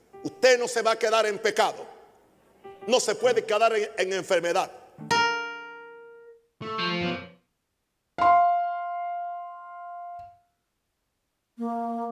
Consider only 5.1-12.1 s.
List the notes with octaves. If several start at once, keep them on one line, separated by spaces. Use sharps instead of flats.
A#4
A3
F3
F#2 B3
F5 C6
A#3